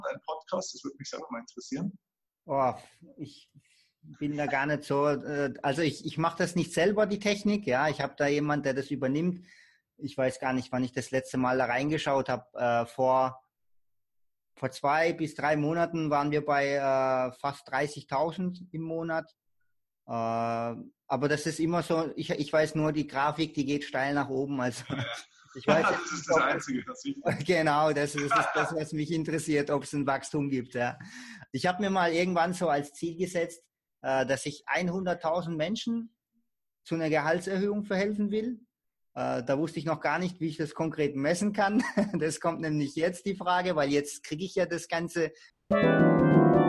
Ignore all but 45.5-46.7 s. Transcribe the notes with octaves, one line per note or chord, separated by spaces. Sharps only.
G#3 C#5 D5 E5
E3 B3 C#4 G4 B4
E3 F#3 A#3 C#4 D#4 F4
D#3 B3 C#4 F4 C5
D#3 F3 G3 A#3 E4 F#4
D4 F#4 D5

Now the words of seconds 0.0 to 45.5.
einen Podcast? Das würde mich selber mal interessieren. Oh, ich bin da gar nicht so, äh, also ich, ich mache das nicht selber, die Technik, ja. Ich habe da jemand, der das übernimmt. Ich weiß gar nicht, wann ich das letzte Mal da reingeschaut habe. Äh, vor, vor zwei bis drei Monaten waren wir bei äh, fast 30.000 im Monat. Äh, aber das ist immer so, ich, ich weiß nur, die Grafik, die geht steil nach oben. Also ich weiß das ist das Einzige, was ich Genau, das ist, das ist das, was mich interessiert, ob es ein Wachstum gibt. Ja. Ich habe mir mal irgendwann so als Ziel gesetzt, äh, dass ich 100.000 Menschen zu einer Gehaltserhöhung verhelfen will. Äh, da wusste ich noch gar nicht, wie ich das konkret messen kann. Das kommt nämlich jetzt die Frage, weil jetzt kriege ich ja das ganze